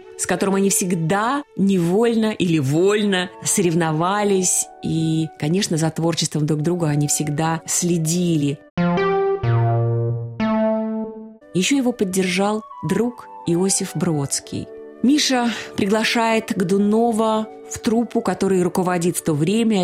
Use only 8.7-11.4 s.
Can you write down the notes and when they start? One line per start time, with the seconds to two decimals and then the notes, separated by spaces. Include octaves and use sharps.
8.77 F3
8.97 G4
9.43 A#2
10.40 A3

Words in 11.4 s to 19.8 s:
Еще его поддержал друг Иосиф Бродский. Миша приглашает Годунова в труппу, которой руководит в то время.